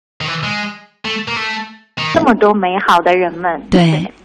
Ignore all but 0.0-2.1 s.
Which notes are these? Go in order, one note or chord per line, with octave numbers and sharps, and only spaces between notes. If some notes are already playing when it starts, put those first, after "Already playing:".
D#3
E3
G#3
A3
A#3
A3
D#3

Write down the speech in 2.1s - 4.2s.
这么多美好的人们，对。